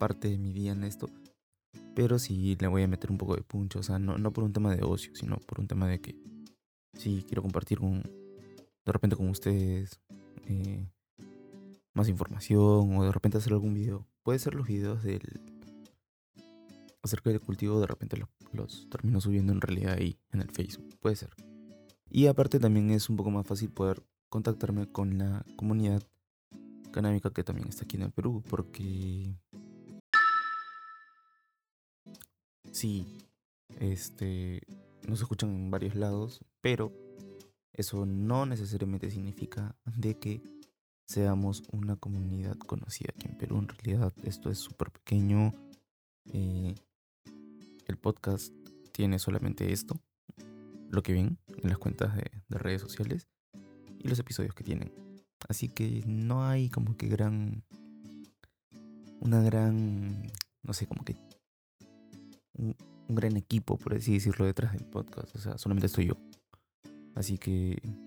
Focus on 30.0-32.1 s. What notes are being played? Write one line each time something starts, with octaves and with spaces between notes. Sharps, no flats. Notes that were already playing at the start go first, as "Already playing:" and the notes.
E6 A6